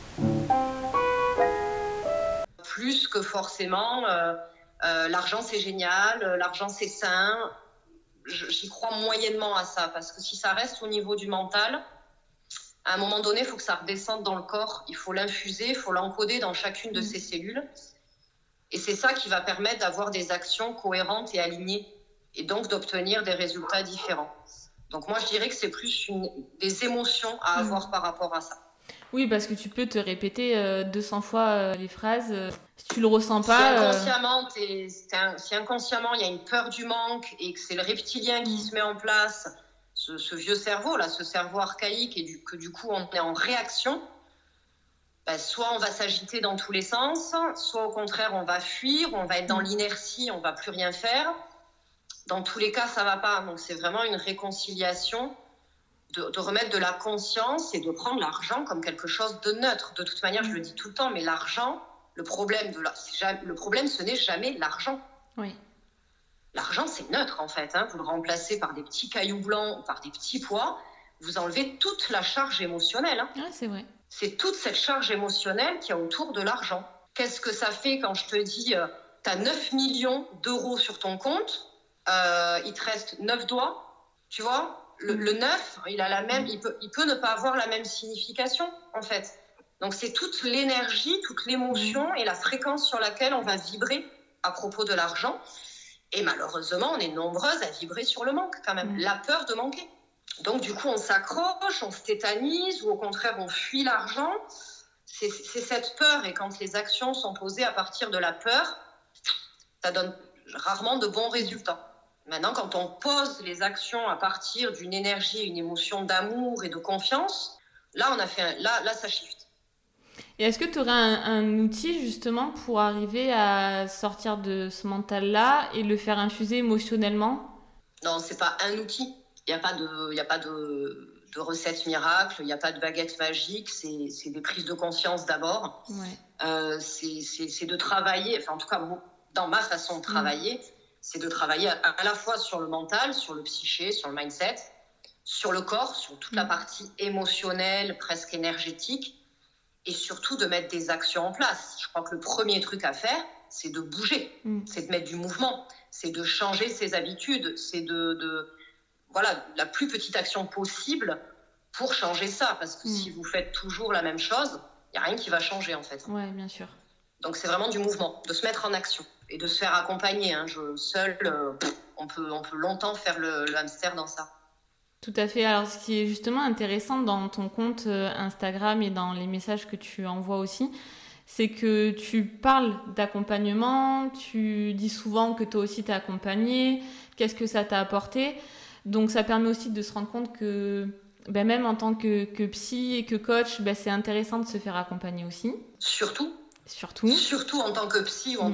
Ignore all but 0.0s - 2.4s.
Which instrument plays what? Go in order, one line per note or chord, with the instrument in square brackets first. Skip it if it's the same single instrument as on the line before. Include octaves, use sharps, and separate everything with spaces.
[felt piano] G1 A2
[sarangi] C4 [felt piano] G5
[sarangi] B4 [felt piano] C#6
[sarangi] G#4 [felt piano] B4 F5 A#6
[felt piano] D5 [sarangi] E5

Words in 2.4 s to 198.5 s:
plus que forcément euh, euh, l'argent c'est génial, euh, l'argent c'est sain. J'y crois moyennement à ça parce que si ça reste au niveau du mental, à un moment donné, il faut que ça redescende dans le corps. Il faut l'infuser, il faut l'encoder dans chacune de ses mm. cellules. Et c'est ça qui va permettre d'avoir des actions cohérentes et alignées et donc d'obtenir des résultats différents. Donc moi, je dirais que c'est plus une, des émotions à mm. avoir par rapport à ça. Oui, parce que tu peux te répéter 200 euh, fois euh, les phrases. Euh, si tu le ressens pas. Si inconsciemment, si inconsciemment il y a une peur du manque et que c'est le reptilien qui se met en place, ce, ce, vieux cerveau là, ce cerveau archaïque et du, que du coup on est en réaction, ben, soit on va s'agiter dans tous les sens, soit au contraire on va fuir, on va être dans l'inertie, on va plus rien faire. Dans tous les cas, ça va pas. Donc c'est vraiment une réconciliation de, remettre de la conscience et de prendre l'argent comme quelque chose de neutre. De toute manière, je le dis tout le temps, mais l'argent, le problème de la, le problème, ce n'est jamais l'argent. Oui. L'argent, c'est neutre en fait. Hein. Vous le remplacez par des petits cailloux blancs ou par des petits pois, vous enlevez toute la charge émotionnelle. Hein. Ah, c'est vrai. C'est toute cette charge émotionnelle qui y a autour de l'argent. Qu'est-ce que ça fait quand je te dis, euh, tu as 9 millions d'euros sur ton compte, euh, il te reste 9 doigts, tu vois? Le, le, 9, il, a la même, il, peut, il peut ne pas avoir la même signification, en fait. Donc, c'est toute l'énergie, toute l'émotion et la fréquence sur laquelle on va vibrer à propos de l'argent. Et malheureusement, on est nombreuses à vibrer sur le manque, quand même. La peur de manquer. Donc, du coup, on s'accroche, on se tétanise, ou au contraire, on fuit l'argent. C'est cette peur. Et quand les actions sont posées à partir de la peur, ça donne rarement de bons résultats. Maintenant, quand on pose les actions à partir d'une énergie, une émotion d'amour et de confiance, là, on a fait là, là, ça shift. Et est-ce que tu aurais un, outil justement pour arriver à sortir de ce mental-là et le faire infuser émotionnellement? Non, c'est pas un outil. Il n'y a pas de, il a pas de, de recette miracle. Il n'y a pas de baguette magique. C'est des prises de conscience d'abord. Ouais. Euh, c'est de travailler. Enfin, en tout cas, dans ma façon de travailler. Mm c'est de travailler à, la fois sur le mental, sur le psyché, sur le mindset, sur le corps, sur toute la mm. partie émotionnelle, presque énergétique, et surtout de mettre des actions en place. Je crois que le premier truc à faire, c'est de bouger, mm. c'est de mettre du mouvement, c'est de changer ses habitudes, c'est de, de, voilà, la plus petite action possible pour changer ça. Parce que mm. si vous faites toujours la même chose, il n'y a rien qui va changer en fait. Ouais, bien sûr. Donc c'est vraiment du mouvement, de se mettre en action et de se faire accompagner. Hein. Je, seul, euh, on, peut, on peut longtemps faire le, hamster dans ça. Tout à fait. Alors, ce qui est justement intéressant dans ton compte euh, Instagram et dans les messages que tu envoies aussi, c'est que tu parles d'accompagnement, tu dis souvent que toi aussi t'es accompagné, qu'est-ce que ça t'a apporté. Donc, ça permet aussi de se rendre compte que ben, même en tant que, que psy et que coach, ben, c'est intéressant de se faire accompagner aussi. Surtout, Surtout. Surtout en tant que psy ou en mm.